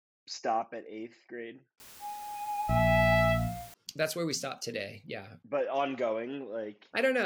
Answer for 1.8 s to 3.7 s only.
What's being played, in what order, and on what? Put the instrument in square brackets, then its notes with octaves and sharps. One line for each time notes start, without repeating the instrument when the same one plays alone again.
[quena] G#5
[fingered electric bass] A#1 [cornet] E5
[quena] F5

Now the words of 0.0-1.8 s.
stop at eighth grade?